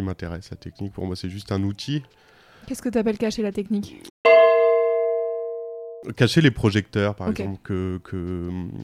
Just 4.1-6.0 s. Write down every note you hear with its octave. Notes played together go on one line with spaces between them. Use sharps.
A#4 E5 C6 C7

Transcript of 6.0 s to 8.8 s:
Cacher les projecteurs par exemple, que, que